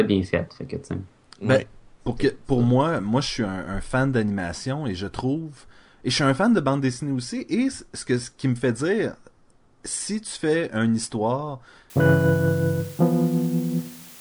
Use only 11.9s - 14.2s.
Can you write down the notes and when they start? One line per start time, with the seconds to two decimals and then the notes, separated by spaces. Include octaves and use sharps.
11.96 G2 C#3 E3 E4 B4 F#6
12.99 E3 F3 B3